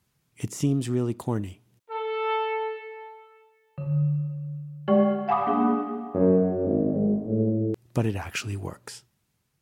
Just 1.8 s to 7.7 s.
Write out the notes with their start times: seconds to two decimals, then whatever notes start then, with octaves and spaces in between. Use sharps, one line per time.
1.90 A4
3.78 D3
4.88 G#3 G4 D5 G5 C#6
5.28 F5 F#5 G#5 B5 D6 D#6
5.47 A#3 D4 G#4
6.14 F#2
6.64 G#1
6.95 G#3
7.25 A2